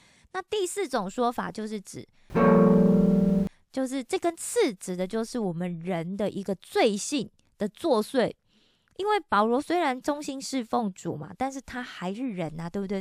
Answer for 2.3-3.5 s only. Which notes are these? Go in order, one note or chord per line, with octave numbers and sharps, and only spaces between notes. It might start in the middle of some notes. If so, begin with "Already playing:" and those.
F3 G3 A#3 A4 C#5